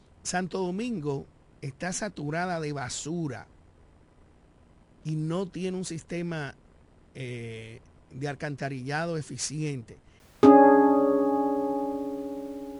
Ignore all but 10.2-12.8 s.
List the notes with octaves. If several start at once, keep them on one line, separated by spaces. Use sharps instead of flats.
C#4 D4 G#4